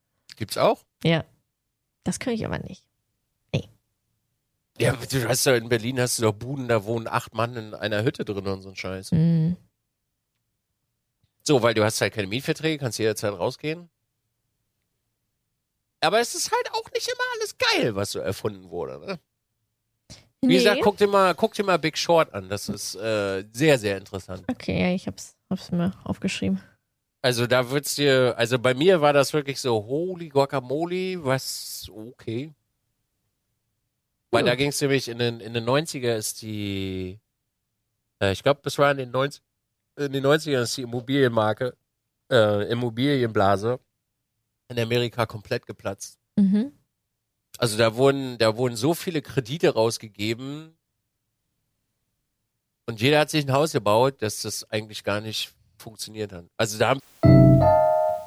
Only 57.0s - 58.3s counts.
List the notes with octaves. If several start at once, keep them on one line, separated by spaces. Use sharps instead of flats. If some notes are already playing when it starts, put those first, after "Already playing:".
G1 F#2 C3 D#4 E5
D#5 F5 A5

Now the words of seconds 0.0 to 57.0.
Gibt's auch? Ja. Das kann ich aber nicht. Ja, du hast ja in Berlin hast du doch Buden, da wohnen acht Mann in einer Hütte drin und so ein Scheiß. Mhm. So, weil du hast halt keine Mietverträge, kannst jederzeit rausgehen. Aber es ist halt auch nicht immer alles geil, was so erfunden wurde. Ne? Wie Nee. gesagt, guck dir mal, guck dir mal Big Short an. Das ist äh, sehr, sehr interessant. Okay, ja, ich hab's, hab's mir aufgeschrieben. Also da wird's dir, also bei mir war das wirklich so, holy guacamole, was, okay. Weil Ja. da ging's nämlich in den, in den 90er ist die, äh, ich glaube, das war in den 90, in den 90ern ist die Immobilienmarke, äh, Immobilienblase in Amerika komplett geplatzt. Mhm. Also da wurden, da wurden so viele Kredite rausgegeben und jeder hat sich ein Haus gebaut, dass das eigentlich gar nicht funktioniert hat. Also da haben